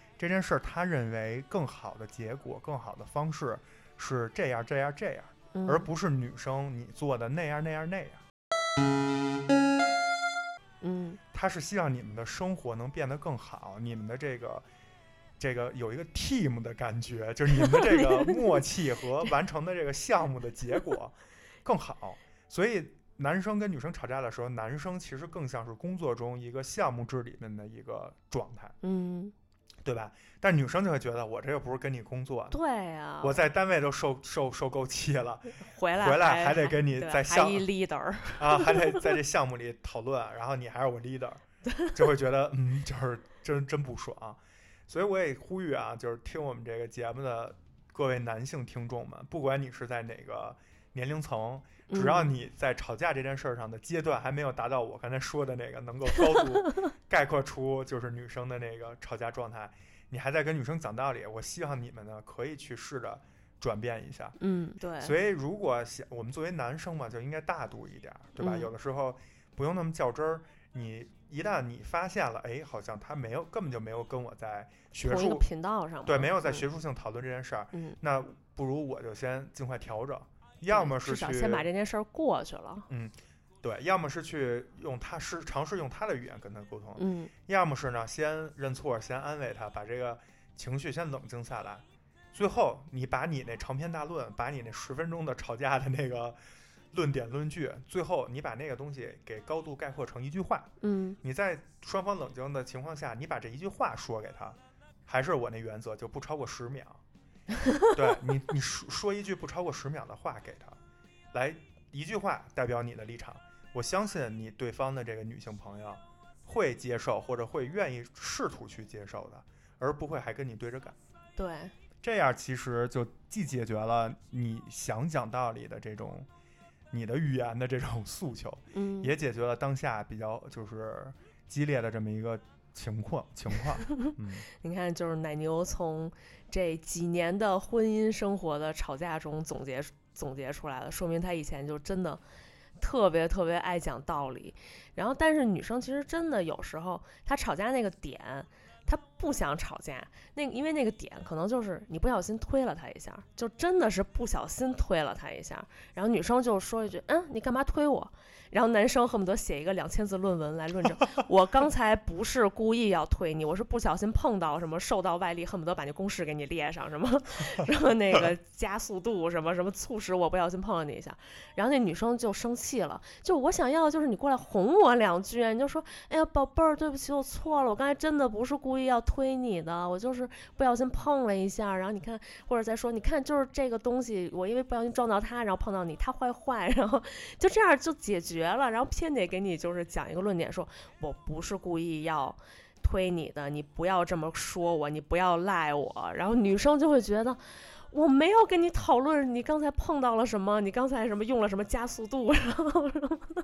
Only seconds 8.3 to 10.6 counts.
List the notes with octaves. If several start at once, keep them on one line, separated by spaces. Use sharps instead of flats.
E5
C#3
C#4
F5